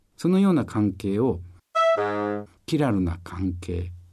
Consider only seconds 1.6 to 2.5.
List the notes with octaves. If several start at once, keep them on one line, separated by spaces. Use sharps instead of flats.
E5
G#2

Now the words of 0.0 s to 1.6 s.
そのような関係を